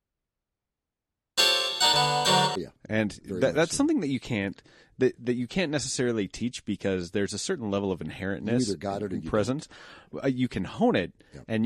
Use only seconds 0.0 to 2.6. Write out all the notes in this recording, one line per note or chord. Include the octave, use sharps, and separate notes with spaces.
C4 F4 G4 A4 C#5
A#3 D4 D#4 F#5
D3 B3
G#2 D3 F#3 A#3 G5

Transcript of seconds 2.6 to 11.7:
yeah. and much that's so. something that you can't that that you can't necessarily teach because there's a certain level of inherentness, You either got it or in you presence. Uh, You can hone it and